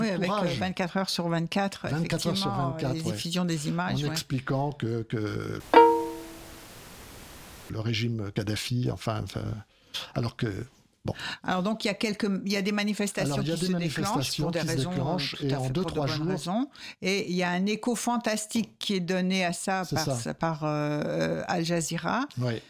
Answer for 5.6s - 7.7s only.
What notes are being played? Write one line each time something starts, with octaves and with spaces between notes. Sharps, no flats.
E4 A#4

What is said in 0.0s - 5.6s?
Oui, avec courage euh, 24 heures sur 24, 24 heures sur effectivement, 24, les ouais. diffusions des images. en ouais. expliquant que, que